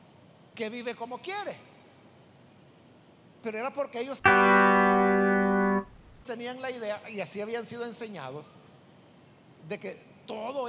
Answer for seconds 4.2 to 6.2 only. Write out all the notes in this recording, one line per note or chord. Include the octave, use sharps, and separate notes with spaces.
G3 B3 F#4 G4